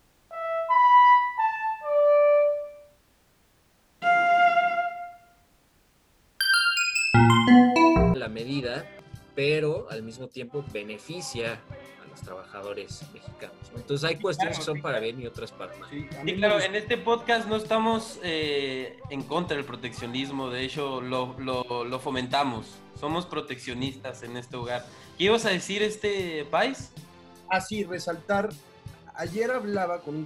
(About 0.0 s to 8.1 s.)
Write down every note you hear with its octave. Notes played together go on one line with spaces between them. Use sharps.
E5
B5
A5
D5
F5
G6
F6
D#7
E7
A#2
C6
B3
E4
A#1